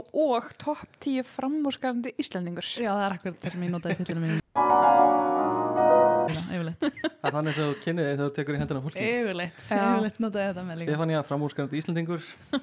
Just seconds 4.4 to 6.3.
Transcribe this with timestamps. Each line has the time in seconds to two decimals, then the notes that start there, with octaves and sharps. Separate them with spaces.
4.55 F#3 A#3 D4 F#4 G#5 B5
4.70 F#5 A#5
4.82 F5 G#5
4.97 F#3 A#3 D4 F#4
5.36 A#2 G#3 D#4
5.76 A#2 G#3 D#4 D#5 F#5
5.90 B4 D#5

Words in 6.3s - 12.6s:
líka, yfirleitt. Það er þannig sem þú kynnið þig þegar þú tekur í hendina fólki. Yfirleitt, yfirleitt notaði þetta með líka. Stefania, framúrskarandi Íslandingur,